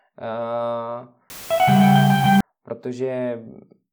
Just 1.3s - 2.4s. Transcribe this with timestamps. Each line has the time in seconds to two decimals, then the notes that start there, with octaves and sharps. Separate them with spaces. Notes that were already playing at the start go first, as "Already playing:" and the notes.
1.50 E5
1.60 F#5
1.67 C#3 G3 G5
1.81 G5
1.96 G5
2.10 G5
2.24 C#3 G3 G5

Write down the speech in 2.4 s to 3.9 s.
protože